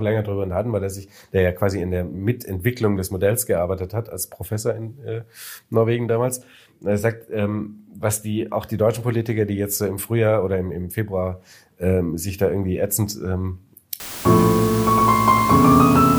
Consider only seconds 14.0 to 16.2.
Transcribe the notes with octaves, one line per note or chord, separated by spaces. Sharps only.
A#1 A2 F3 A3 C#6
C#6
C#6
C6
C6
F1 E2 C#3 C#6
D6
D#6
E6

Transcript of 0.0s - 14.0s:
länger drüber unterhalten, weil er sich, der ja quasi in der Mitentwicklung des Modells gearbeitet hat als Professor in äh, Norwegen damals. Er sagt, ähm, was die auch die deutschen Politiker, die jetzt im Frühjahr oder im, im Februar ähm, sich da irgendwie ätzend ähm,